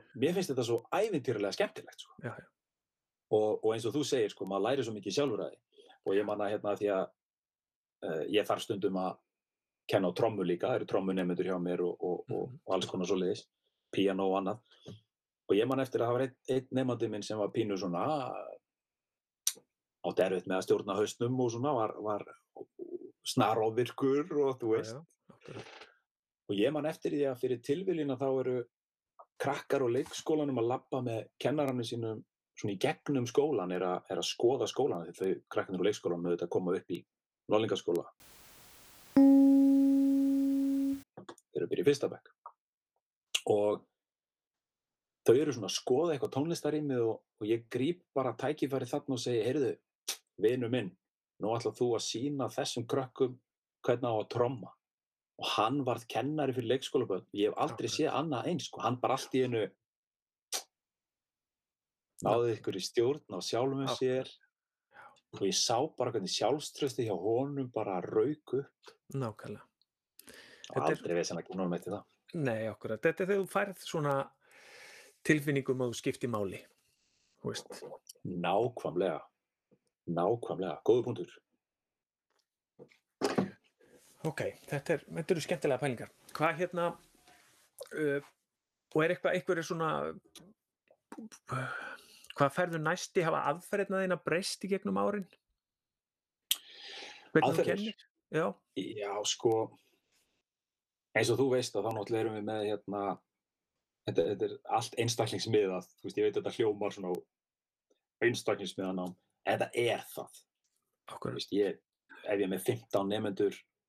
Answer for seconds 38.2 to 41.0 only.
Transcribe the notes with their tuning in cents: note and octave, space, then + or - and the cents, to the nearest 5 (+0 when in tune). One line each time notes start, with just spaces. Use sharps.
C#4 -20